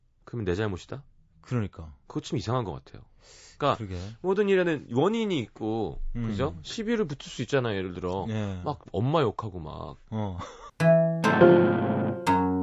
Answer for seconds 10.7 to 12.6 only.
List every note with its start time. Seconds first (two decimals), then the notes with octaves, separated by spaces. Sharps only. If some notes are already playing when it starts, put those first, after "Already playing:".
10.80 E3
11.24 G#2 C3 F#3 A3 A4 C5
11.41 F3
12.27 F#2 F#3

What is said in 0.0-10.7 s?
그러면 내 잘못이다? 그러니까. 그거 좀 이상한 것 같아요. 그러니까 그러게. 모든 일에는 원인이 있고, 음. 그죠? 시비를 붙일 수 있잖아요. 예를 들어 예. 막 엄마 욕하고 막 어.